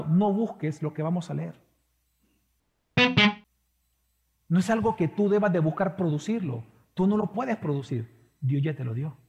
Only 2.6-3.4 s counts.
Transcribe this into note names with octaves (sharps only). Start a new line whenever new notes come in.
B3
G#3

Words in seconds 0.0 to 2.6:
No busques lo que vamos a leer.